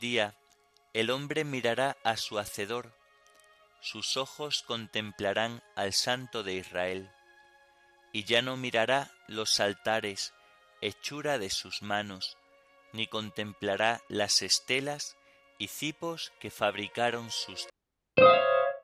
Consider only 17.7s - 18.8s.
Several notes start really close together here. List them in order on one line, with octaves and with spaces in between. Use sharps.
C5 D#6 F5 E5 C#5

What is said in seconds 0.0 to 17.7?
día el hombre mirará a su Hacedor, sus ojos contemplarán al Santo de Israel, y ya no mirará los altares, hechura de sus manos, ni contemplará las estelas y cipos que fabricaron sus